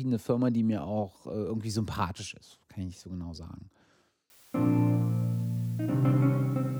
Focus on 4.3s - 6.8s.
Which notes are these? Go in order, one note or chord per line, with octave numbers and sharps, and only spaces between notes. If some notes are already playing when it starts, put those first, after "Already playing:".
A#2 F3 A#3 C4 D4
D#4
C3 D#3 G3 C4 D4
C4 D4
C#4
C4